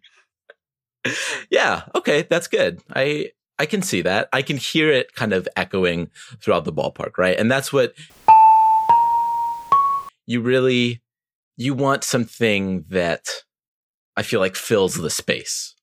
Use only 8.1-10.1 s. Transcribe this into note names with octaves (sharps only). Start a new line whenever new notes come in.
A5
A#5
C#6